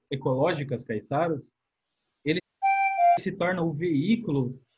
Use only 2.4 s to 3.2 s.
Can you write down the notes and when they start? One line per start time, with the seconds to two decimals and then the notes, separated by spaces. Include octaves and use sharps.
2.62 G5
2.98 F5